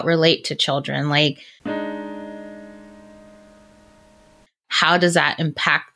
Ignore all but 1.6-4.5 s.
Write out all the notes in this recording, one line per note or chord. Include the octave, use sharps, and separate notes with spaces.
G#3 D4 D#4